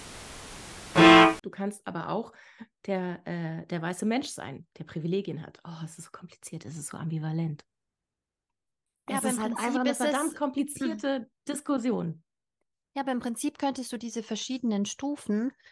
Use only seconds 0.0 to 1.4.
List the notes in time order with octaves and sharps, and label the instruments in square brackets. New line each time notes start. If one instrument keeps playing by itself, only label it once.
[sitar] A2 F3 A3 [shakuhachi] E4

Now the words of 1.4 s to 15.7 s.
Du kannst aber auch der, äh, der weiße Mensch sein, der Privilegien hat. Oh, es ist so kompliziert, es ist so ambivalent. Ja, es ist halt Prinzip einfach eine verdammt komplizierte hm. Diskussion. Ja, aber im Prinzip könntest du diese verschiedenen Stufen